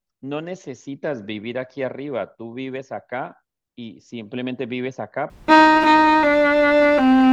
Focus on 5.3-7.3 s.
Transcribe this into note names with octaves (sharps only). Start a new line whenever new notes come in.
D#4
D#4
D4
C4